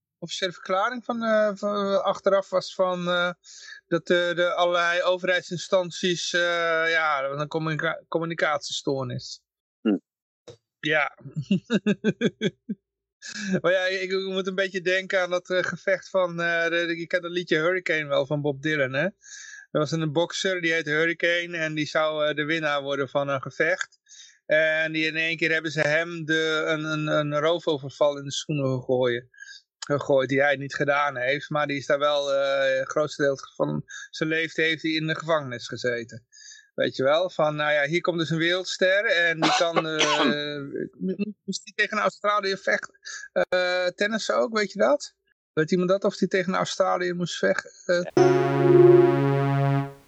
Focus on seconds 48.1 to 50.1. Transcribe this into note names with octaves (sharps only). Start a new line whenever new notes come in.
C#3 F4 F#4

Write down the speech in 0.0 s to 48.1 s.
officiële verklaring van, uh, van, achteraf was van uh, dat de, de allerlei overheidsinstanties uh, ja, een communica communicatiestoornis. Ja. maar ja, ik, moet een beetje denken aan dat gevecht van, de, je kent dat liedje Hurricane wel van Bob Dylan hè. Er was een bokser, die heet Hurricane en die zou de winnaar worden van een gevecht. En die in één keer hebben ze hem de, een, een, een roofoverval in de schoenen gegooid gegooid die hij niet gedaan heeft. Maar die is daar wel, uh, het grootste deel van zijn leven heeft hij in de gevangenis gezeten. Weet je wel, van nou ja, hier komt dus een wereldster en die kan, uh, moest die tegen Australië vechten, uh, tennissen ook, weet je dat? Weet iemand dat, of hij tegen Australië moest vechten, uh, ja.